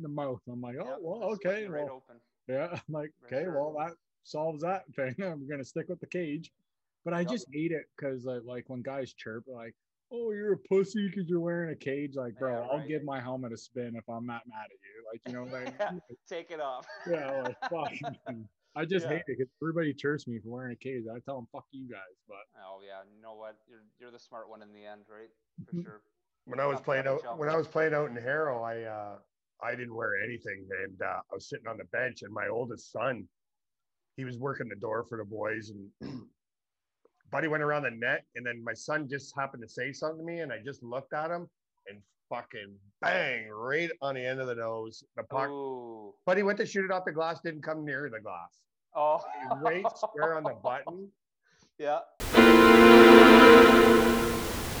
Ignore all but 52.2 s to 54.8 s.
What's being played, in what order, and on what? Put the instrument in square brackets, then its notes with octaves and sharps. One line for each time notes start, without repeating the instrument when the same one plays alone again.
[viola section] A#3 C4 E4 F4 A4 B4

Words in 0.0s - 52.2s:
in the mouth. I'm like, oh Yep, well, okay, right well, open. yeah. I'm like, okay, sure. well, that solves that thing. I'm gonna stick with the cage. But I Yep. just hate it because like, like when guys chirp like, "Oh, you're a pussy because you're wearing a cage." Like, bro, Yeah, I'll give my helmet a spin if I'm that mad at you. Like, you know, like, Yeah, take it off. yeah, like, fuck. I just Yeah. hate it because everybody chirps me for wearing a cage. I tell them, "Fuck you guys," but Oh yeah, you know what? You're you're the smart one in the end, right? For Mhm. sure. when I was playing out when I was playing out in Harrow, I uh I didn't wear anything, and uh, I was sitting on the bench, and my oldest son, he was working the door for the boys, and Buddy went around the net, and then my son just happened to say something to me, and I just looked at him, and fucking bang right on the end of the nose. The puck. Ooh. Buddy went to shoot it off the glass, didn't come near the glass. Oh. Right square on the button. Yeah.